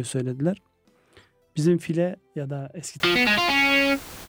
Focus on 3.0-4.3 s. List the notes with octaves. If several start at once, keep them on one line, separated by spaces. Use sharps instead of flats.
F3
B3
G#3
F4
C#4